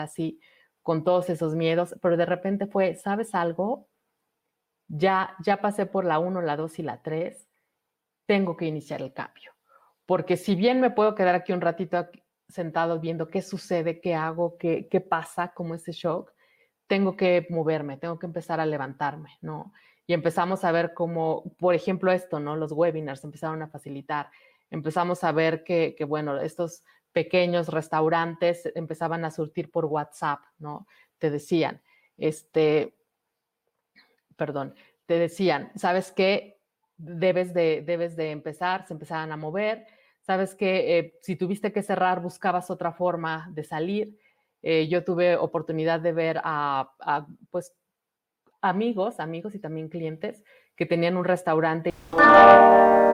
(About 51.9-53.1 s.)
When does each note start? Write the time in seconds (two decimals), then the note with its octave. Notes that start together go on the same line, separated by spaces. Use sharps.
52.13 E3
52.18 D4
52.23 A#3
52.29 D#3
52.34 G3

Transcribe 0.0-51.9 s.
así con todos esos miedos, pero de repente fue, ¿sabes algo? Ya, ya pasé por la 1, la 2 y la 3, tengo que iniciar el cambio porque si bien me puedo quedar aquí un ratito sentado viendo qué sucede, qué hago, qué, qué pasa, como ese shock, tengo que moverme, tengo que empezar a levantarme, ¿no? Y empezamos a ver cómo, por ejemplo, esto, ¿no? Los webinars empezaron a facilitar. Empezamos a ver que, que, bueno, estos pequeños restaurantes empezaban a surtir por WhatsApp, ¿no? Te decían, este, perdón, te decían, ¿sabes qué? debes de, debes de empezar, se empezaban a mover. Sabes que eh, si tuviste que cerrar, buscabas otra forma de salir. Eh, yo tuve oportunidad de ver a, pues, amigos, amigos y también clientes que tenían un restaurante